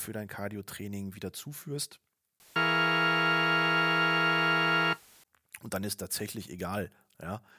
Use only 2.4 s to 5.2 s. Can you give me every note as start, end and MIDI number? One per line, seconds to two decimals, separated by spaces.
2.56 4.93 52
2.56 4.93 68
2.56 4.93 70
2.56 4.93 77
2.56 4.93 85
2.56 4.93 89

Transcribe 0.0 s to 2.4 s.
für dein Cardio-Training wieder zuführst.